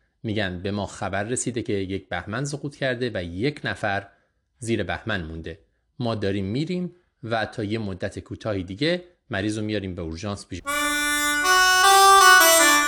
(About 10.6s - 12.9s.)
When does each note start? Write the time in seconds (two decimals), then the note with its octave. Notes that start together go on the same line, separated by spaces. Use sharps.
10.67 D4
11.44 F#4
11.83 G4
12.20 F#4
12.40 E4
12.59 D4